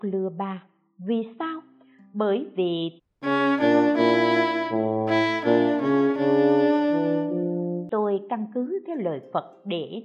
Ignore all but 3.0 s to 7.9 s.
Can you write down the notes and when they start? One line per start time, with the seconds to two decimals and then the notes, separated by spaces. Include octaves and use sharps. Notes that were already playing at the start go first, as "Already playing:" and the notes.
3.24 C#3 C#4
3.61 A#2 D4
3.98 A#2 E4
4.72 A2
5.09 E4
5.45 A#2 D4
5.82 C#3 C#4
6.18 C#3 D4
6.92 E3
7.29 F3